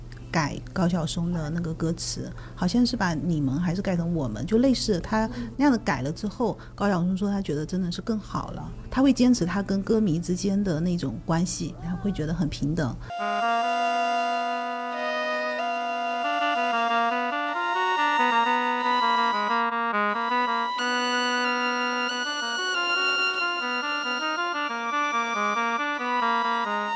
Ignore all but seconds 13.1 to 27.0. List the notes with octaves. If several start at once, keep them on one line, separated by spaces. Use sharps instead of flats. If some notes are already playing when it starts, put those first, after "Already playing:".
Already playing: F5
G#3
A#3
B3
D#5
F5
D4
D4
B3
A#3
A#3
B3
D4
F4 A#5
F#4
D4
B3
A#3
B3
B3 B5
A#3
A#3
G#3
A#3
A#3
G#3
A#3 B5
B3
A#3
B3 F#6
F6
B3 F#6
D4
A#3
F#4
F4 F6
F#4
F#4
F4 F6
B3
D4
B3
D#4
F4
D4
A#3 D6
D4
A#3
G#3
A#3
D4
B3 B5
A#3
A#3
G#3 A#5